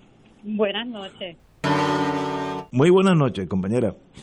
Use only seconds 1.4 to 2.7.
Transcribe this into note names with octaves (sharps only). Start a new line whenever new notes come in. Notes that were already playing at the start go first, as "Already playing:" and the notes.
F#2 D3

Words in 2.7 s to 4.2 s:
Muy buenas noches, compañera.